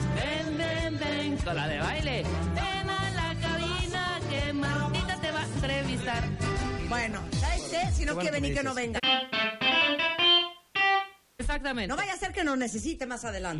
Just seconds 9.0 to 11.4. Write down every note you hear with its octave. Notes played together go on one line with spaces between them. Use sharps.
C4
A3
C4
E4
D4
E4
F4
G4